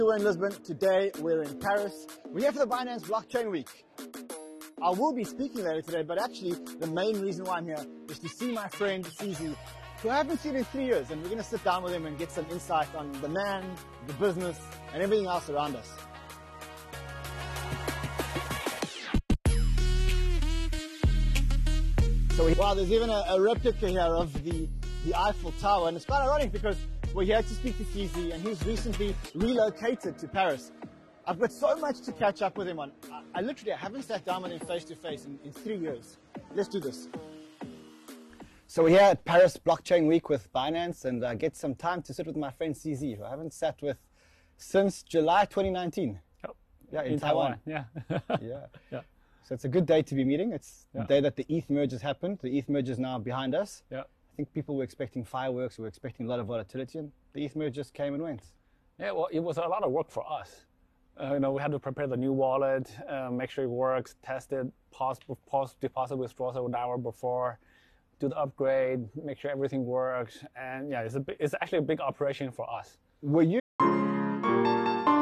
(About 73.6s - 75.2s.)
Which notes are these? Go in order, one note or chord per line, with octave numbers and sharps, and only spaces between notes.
C#3 F3 G#3 C6
A#2 G3 A#3 C#6
A5
A5
D4 C6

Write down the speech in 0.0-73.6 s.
were in Lisbon. Today we're in Paris. We're here for the Binance Blockchain Week. I will be speaking later today, but actually the main reason why I'm here is to see my friend CZ who I haven't seen in three years, and we're going to sit down with him and get some insight on the man, the business, and everything else around us. So, wow, there's even a, a replica here of the, the Eiffel Tower, and it's quite ironic because we're here to speak to CZ, and he's recently relocated to Paris. I've got so much to catch up with him on. I, I literally I haven't sat down with him face to face in, in three years. Let's do this. So we're here at Paris Blockchain Week with Binance and I get some time to sit with my friend CZ, who I haven't sat with since July 2019. Oh, yeah, in, in Taiwan. Taiwan. Yeah. yeah. Yeah. So it's a good day to be meeting. It's yeah. the day that the ETH merge has happened. The ETH merge is now behind us. Yeah. I think people were expecting fireworks, we were expecting a lot of volatility, and the ETH merge just came and went. Yeah, well, it was a lot of work for us. Uh, you know, we had to prepare the new wallet, uh, make sure it works, test it, pause, pause deposit withdrawals an hour before, do the upgrade, make sure everything works, and yeah, it's a big, it's actually a big operation for us. Were you